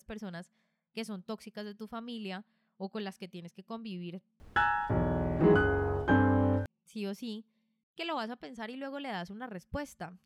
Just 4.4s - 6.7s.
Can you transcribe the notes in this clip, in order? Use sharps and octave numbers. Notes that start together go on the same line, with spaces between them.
G#5 A#5 E6 F#6 G#6 A6
B1 E2
D#3 E3 F#3 G#3
F#1 C#2 G#4 D#6 F#6
G2 C4 A4 D5 G#5 G6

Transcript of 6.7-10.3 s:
sí o sí, que lo vas a pensar y luego le das una respuesta.